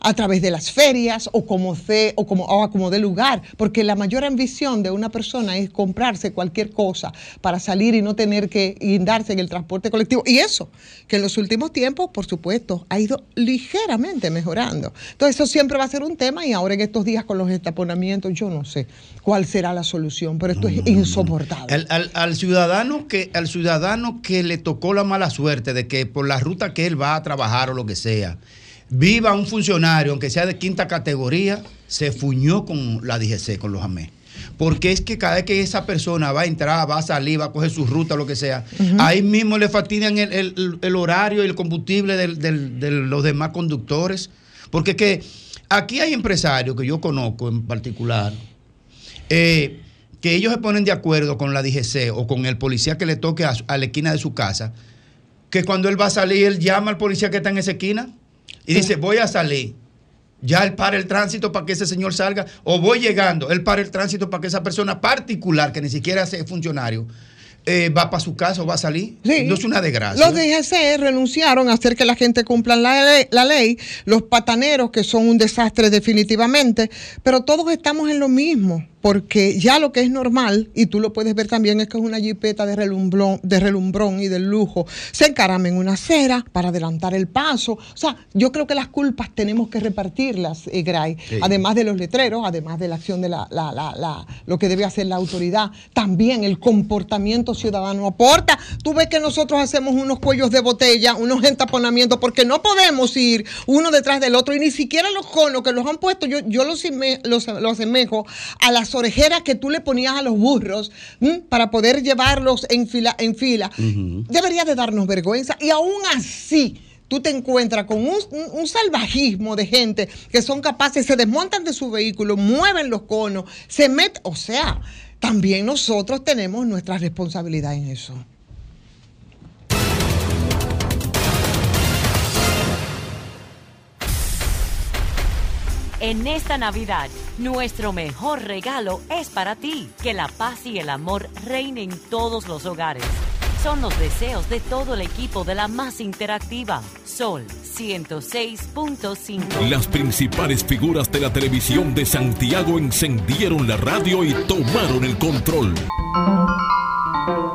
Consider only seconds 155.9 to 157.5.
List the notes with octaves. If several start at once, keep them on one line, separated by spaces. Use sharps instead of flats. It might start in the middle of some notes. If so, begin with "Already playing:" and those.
Already playing: A5 C6
E3
F3 C6 E6
G3
F3
F3 D6 F6
C6 E6
B5 D6
E3
D3 A5 C6
F3
E3